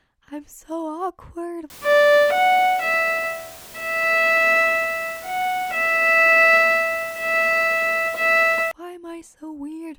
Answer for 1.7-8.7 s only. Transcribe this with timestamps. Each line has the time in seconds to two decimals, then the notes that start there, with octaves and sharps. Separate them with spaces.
1.84 D5
2.33 F#5
2.82 E5
3.79 E5
5.25 F#5
5.73 E5
7.19 E5
8.16 E5